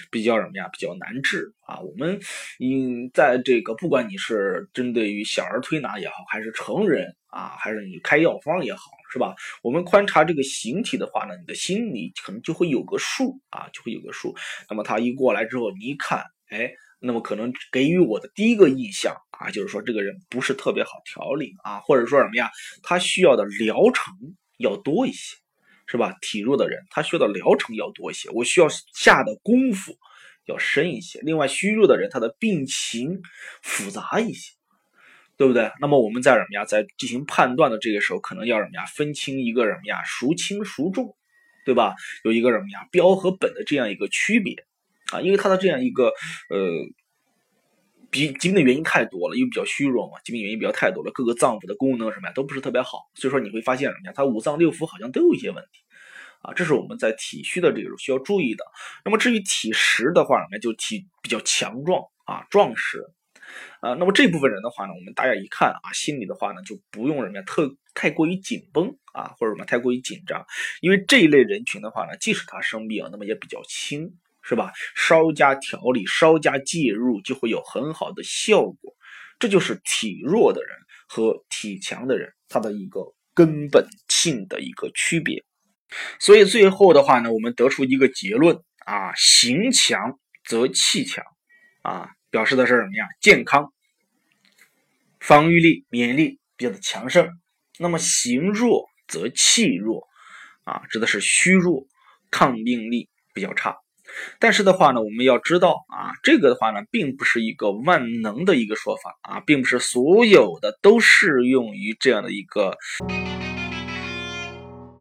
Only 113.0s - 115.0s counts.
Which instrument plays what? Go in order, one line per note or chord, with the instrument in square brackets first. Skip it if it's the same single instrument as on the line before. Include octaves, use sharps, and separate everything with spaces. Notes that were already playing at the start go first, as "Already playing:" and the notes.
Already playing: [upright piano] E2 B2 F#3
[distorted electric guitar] D#4
D4
D#4
F4
E4
E4
F#4
F4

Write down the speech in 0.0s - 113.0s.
比较什么呀？比较难治啊。我们嗯，在这个不管你是针对于小儿推拿也好，还是成人啊，还是你开药方也好，是吧？我们观察这个形体的话呢，你的心里可能就会有个数啊，就会有个数。那么他一过来之后，你一看，哎，那么可能给予我的第一个印象啊，就是说这个人不是特别好调理啊，或者说什么呀？他需要的疗程要多一些。是吧？体弱的人，他需要的疗程要多一些，我需要下的功夫要深一些。另外，虚弱的人，他的病情复杂一些，对不对？那么我们在什么呀？在进行判断的这个时候，可能要什么呀？分清一个什么呀？孰轻孰重，对吧？有一个什么呀？标和本的这样一个区别啊，因为他的这样一个呃。疾病的原因太多了，因为比较虚弱嘛，疾病原因比较太多了，各个脏腑的功能什么呀都不是特别好，所以说你会发现什么呀，他五脏六腑好像都有一些问题啊，这是我们在体虚的这个需要注意的。那么至于体实的话，那就体比较强壮啊，壮实啊。那么这部分人的话呢，我们大家一看啊，心里的话呢就不用什么呀特太过于紧绷啊，或者什么太过于紧张，因为这一类人群的话呢，即使他生病，那么也比较轻。是吧？稍加调理，稍加介入，就会有很好的效果。这就是体弱的人和体强的人他的一个根本性的一个区别。所以最后的话呢，我们得出一个结论啊：形强则气强，啊，表示的是什么呀？健康、防御力、免疫力比较的强盛。那么形弱则气弱，啊，指的是虚弱，抗病力比较差。但是的话呢，我们要知道啊，这个的话呢，并不是一个万能的一个说法啊，并不是所有的都适用于这样的一个